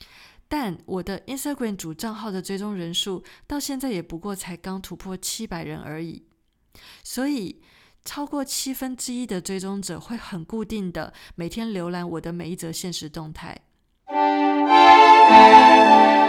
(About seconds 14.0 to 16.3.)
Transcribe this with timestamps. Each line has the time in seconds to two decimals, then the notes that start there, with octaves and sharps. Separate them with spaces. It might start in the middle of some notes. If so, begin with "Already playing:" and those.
14.11 D4 G4
14.69 D4 F4 A4 G5
14.98 A5
15.26 A3 C4 E4 A4
15.84 A3 D4 G4